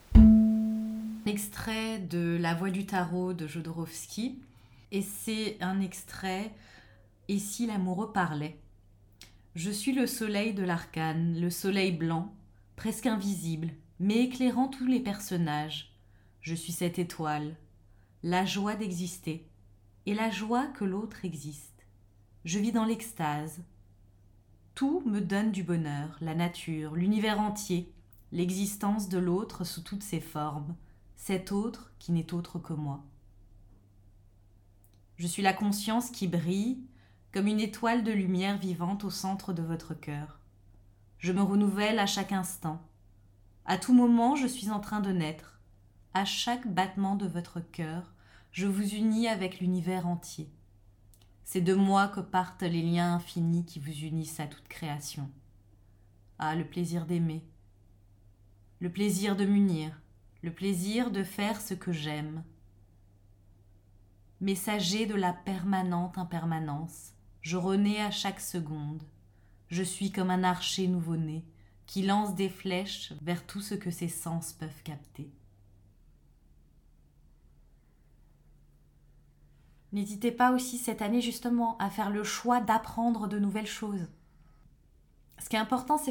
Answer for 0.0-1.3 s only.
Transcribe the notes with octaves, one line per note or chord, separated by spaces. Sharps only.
A3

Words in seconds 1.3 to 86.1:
extrait de La Voix du Tarot de Jodorowsky, et c'est un extrait Et si l'amoureux parlait? Je suis le soleil de l'arcane, le soleil blanc, presque invisible, mais éclairant tous les personnages je suis cette étoile, la joie d'exister, et la joie que l'autre existe. Je vis dans l'extase. Tout me donne du bonheur, la nature, l'univers entier, l'existence de l'autre sous toutes ses formes, cet autre qui n'est autre que moi. Je suis la conscience qui brille comme une étoile de lumière vivante au centre de votre cœur. Je me renouvelle à chaque instant. À tout moment, je suis en train de naître à chaque battement de votre cœur, je vous unis avec l'univers entier. C'est de moi que partent les liens infinis qui vous unissent à toute création. Ah, le plaisir d'aimer, le plaisir de m'unir, le plaisir de faire ce que j'aime. Messager de la permanente impermanence, je renais à chaque seconde. Je suis comme un archer nouveau-né qui lance des flèches vers tout ce que ses sens peuvent capter. N'hésitez pas aussi cette année justement à faire le choix d'apprendre de nouvelles choses. Ce qui est important, c'est